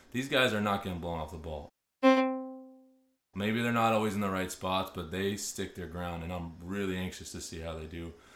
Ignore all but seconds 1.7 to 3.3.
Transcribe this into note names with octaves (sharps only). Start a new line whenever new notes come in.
C4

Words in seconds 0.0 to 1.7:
These guys are not getting blown off the ball.